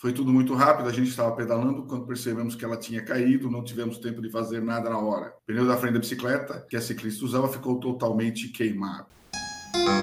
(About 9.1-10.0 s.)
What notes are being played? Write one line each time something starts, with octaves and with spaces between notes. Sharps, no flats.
G#5
F4
G2